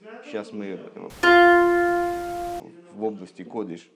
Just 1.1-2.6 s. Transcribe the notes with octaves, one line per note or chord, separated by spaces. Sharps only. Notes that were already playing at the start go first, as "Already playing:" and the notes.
F4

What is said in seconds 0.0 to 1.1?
Сейчас мы